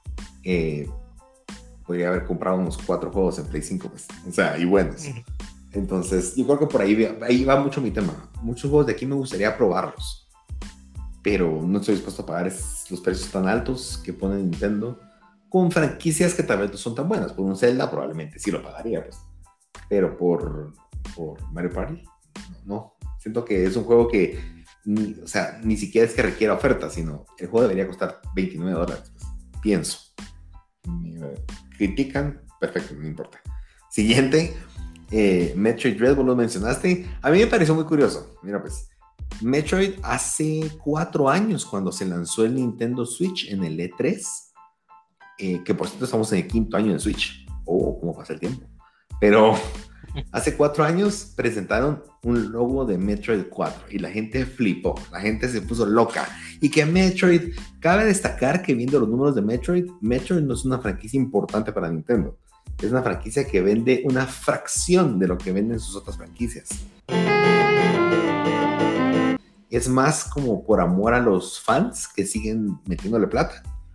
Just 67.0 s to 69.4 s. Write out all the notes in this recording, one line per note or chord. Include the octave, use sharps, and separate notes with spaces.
C3 F3 A3
D2 G#4
C3 F3 A3
D2
C3 F3 A3
A1 F4
A2 E3
A1 D4
A2 E3
A1
A2 E3
A1 C4
A2 E3